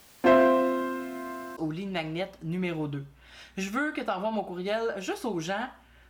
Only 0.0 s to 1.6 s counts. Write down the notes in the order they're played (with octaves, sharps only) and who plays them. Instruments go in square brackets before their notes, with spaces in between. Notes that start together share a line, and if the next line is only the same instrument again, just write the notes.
[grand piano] C4 F4 C5 E5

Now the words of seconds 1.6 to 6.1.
au ligne magnet numéro 2. Je veux que tu envoies mon courriel juste aux gens